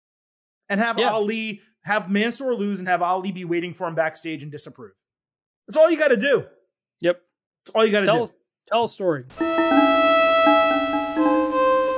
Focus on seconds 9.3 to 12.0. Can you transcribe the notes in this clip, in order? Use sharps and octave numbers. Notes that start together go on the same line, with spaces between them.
E4 E5
E4
C#4
D4
D4
C#4
D4
D#4 C5
D4
D#4
C5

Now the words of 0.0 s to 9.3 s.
And have Yeah. Ali, have Mansoor lose and have Ali be waiting for him backstage and disapprove. That's all you got to do. yep. That's all you got to Tell do. us tell a story.